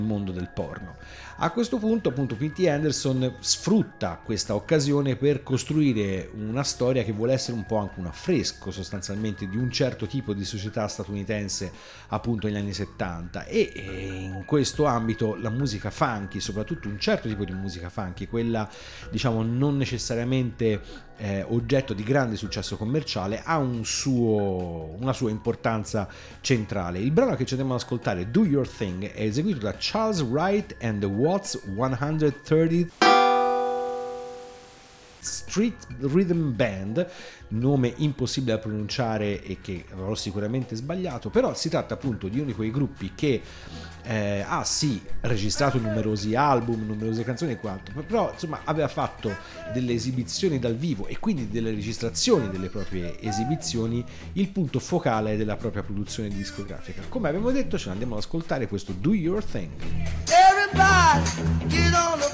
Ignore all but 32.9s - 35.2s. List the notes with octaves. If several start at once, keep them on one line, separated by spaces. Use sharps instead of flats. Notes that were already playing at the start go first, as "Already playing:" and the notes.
B3 F4 G4